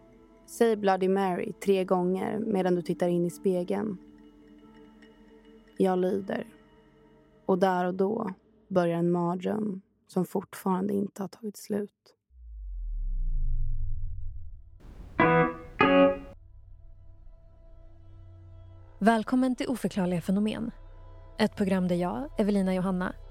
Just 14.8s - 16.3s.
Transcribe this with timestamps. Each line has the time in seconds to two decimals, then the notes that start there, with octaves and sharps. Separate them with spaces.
15.20 E3 B3 E4
15.81 F#3 C#4 G#4